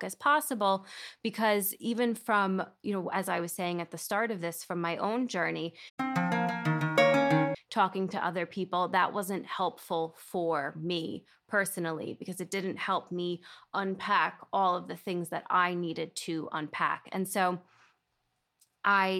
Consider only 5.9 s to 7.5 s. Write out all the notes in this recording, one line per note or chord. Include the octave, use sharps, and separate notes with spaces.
C4
F3
A#3
A#3
D#3
D#3
A#3 C#5
C#4
D#3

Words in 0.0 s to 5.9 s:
as possible because even from you know as i was saying at the start of this from my own journey